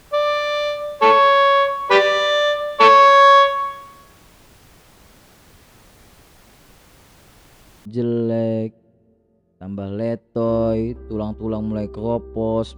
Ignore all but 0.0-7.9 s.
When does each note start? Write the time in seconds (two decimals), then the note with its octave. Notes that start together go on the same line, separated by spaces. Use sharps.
0.13 D5
1.02 A4 C#5
1.91 G4 B4 D5
2.80 A4 C#5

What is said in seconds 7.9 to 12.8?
jelek tambah letoy tulang-tulang mulai keropos